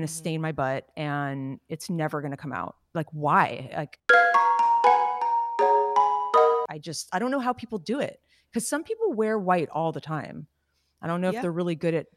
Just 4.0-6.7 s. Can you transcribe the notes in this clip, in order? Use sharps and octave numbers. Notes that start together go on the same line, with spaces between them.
B4 F5 F6 G#6
A#5 C#6
A#5
B4 F#5 G#5 B5
A#5
G#4 C#5 F#5 A#5
G#5 B5
A#4 D#5 F#5 B5 D#6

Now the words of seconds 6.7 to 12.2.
I just, I don't know how people do it. Because some people wear white all the time. I don't know Yeah. if they're really good at